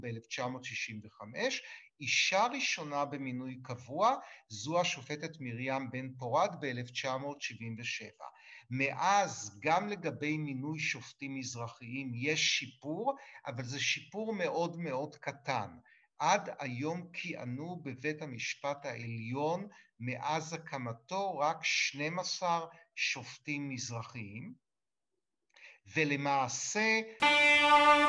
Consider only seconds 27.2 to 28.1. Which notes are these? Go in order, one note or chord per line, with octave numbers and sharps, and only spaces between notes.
D4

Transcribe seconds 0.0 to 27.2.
ב-1965, אישה ראשונה במינוי קבוע זו השופטת מרים בן פורת ב-1977. מאז גם לגבי מינוי שופטים מזרחיים יש שיפור, אבל זה שיפור מאוד מאוד קטן. עד היום כיהנו בבית המשפט העליון מאז הקמתו רק 12 שופטים מזרחיים, ולמעשה